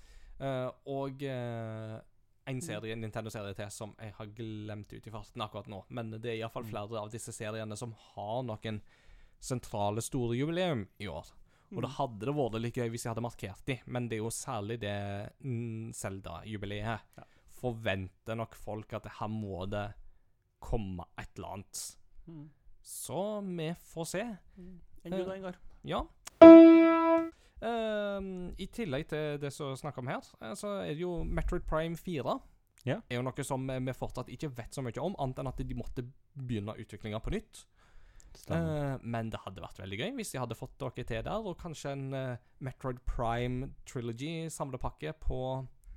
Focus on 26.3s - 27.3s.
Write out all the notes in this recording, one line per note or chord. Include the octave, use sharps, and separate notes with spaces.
E4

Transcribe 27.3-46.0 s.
Uh, I tillegg til det som vi snakker om her, eh, så er det jo Metroid Prime 4. Yeah. er jo noe som eh, vi fortsatt ikke vet så mye om, annet enn at de måtte begynne utviklinga på nytt. Eh, men det hadde vært veldig gøy hvis de hadde fått dere til der, og kanskje en uh, Metroid Prime Trilogy samlepakke på,